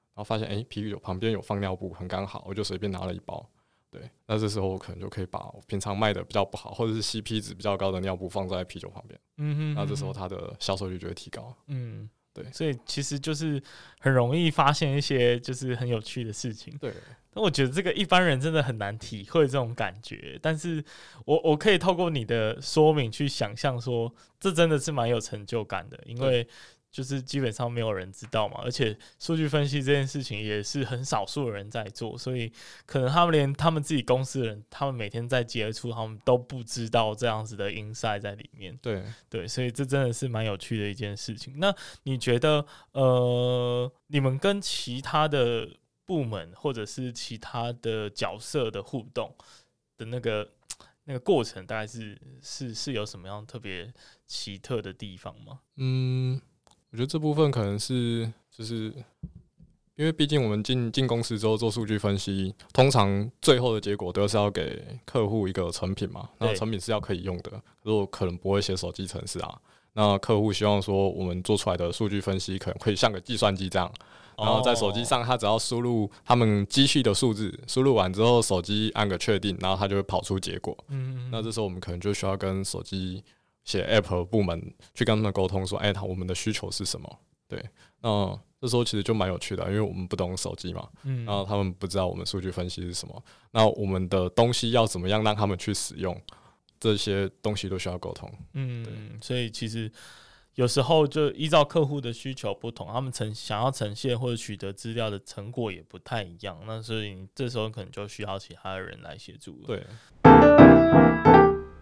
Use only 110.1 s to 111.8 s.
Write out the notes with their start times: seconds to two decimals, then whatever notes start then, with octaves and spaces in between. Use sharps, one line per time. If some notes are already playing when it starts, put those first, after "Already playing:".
110.24 D2 C3 E3 A#3 A4
110.42 D4
110.58 D2 C3 E3 A#3 E4
110.92 D2 C3 E3 A#3
111.25 D2 C3 E3 A#3 A4
111.34 G4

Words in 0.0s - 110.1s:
然后发现，诶，啤酒旁边有放尿布，很刚好，我就随便拿了一包。对，那这时候我可能就可以把我平常卖的比较不好，或者是 CP 值比较高的尿布放在啤酒旁边。嗯哼，那这时候它的销售率就会提高。嗯。对，所以其实就是很容易发现一些就是很有趣的事情。对，但我觉得这个一般人真的很难体会这种感觉。但是我我可以透过你的说明去想象说，这真的是蛮有成就感的，因为。就是基本上没有人知道嘛，而且数据分析这件事情也是很少数的人在做，所以 可能他们连他们自己公司的人，他们每天在接触，他们都不知道这样子的 insight 在里面。对对，所以这真的是蛮有趣的一件事情。那你觉得，呃，你们跟其他的部门或者是其他的角色的互动的那个那个过程，大概是是是有什么样特别奇特的地方吗？嗯。我觉得这部分可能是，就是因为毕竟我们进进公司之后做数据分析，通常最后的结果都是要给客户一个成品嘛。那成品是要可以用的，可是我可能不会写手机程式啊。那客户希望说我们做出来的数据分析可能会像个计算机这样，然后在手机上他只要输入他们机器的数字，输入完之后手机按个确定，然后他就会跑出结果。嗯，那这时候我们可能就需要跟手机。写 App 部门去跟他们沟通说，哎，他我们的需求是什么？对，那这时候其实就蛮有趣的，因为我们不懂手机嘛，嗯，然后他们不知道我们数据分析是什么，那我们的东西要怎么样让他们去使用，这些东西都需要沟通，嗯，对，所以其实有时候就依照客户的需求不同，他们呈想要呈现或者取得资料的成果也不太一样，那所以你这时候可能就需要其他的人来协助了，对，